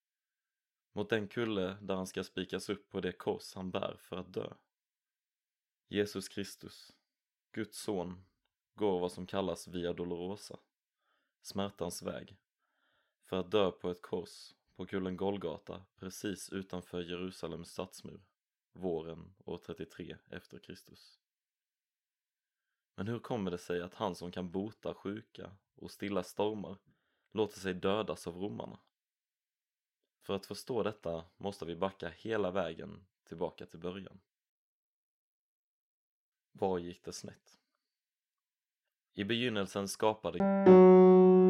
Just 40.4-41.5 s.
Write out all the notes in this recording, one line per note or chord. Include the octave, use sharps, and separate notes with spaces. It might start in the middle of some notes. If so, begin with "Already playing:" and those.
Already playing: G3
F#3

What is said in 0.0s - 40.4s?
mot den kulle där han ska spikas upp på det kors han bär för att dö. Jesus Kristus, Guds son, går vad som kallas Via Dolorosa, smärtans väg, för att dö på ett kors på kullen Golgata precis utanför Jerusalems stadsmur, våren år 33 efter Kristus. Men hur kommer det sig att han som kan bota sjuka och stilla stormar låter sig dödas av romarna? För att förstå detta måste vi backa hela vägen tillbaka till början. Var gick det snett? I begynnelsen skapade